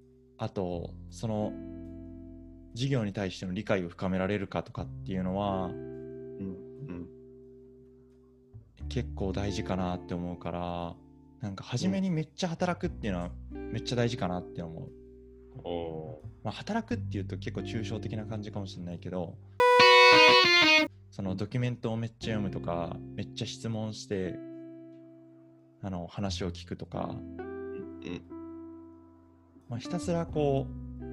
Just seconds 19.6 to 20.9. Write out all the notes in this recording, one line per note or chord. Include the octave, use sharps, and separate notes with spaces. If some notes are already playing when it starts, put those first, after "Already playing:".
Already playing: B4
F#4
D#4
F#4
F4
D#4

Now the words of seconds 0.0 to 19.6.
あとその事業に対しての理解を深められるかとかっていうのはうん、うん、結構大事かなって思うからなんか初めにめっちゃ働くっていうのはめっちゃ大事かなって思う、おまあ、働くっていうと結構抽象的な感じかもしれないけど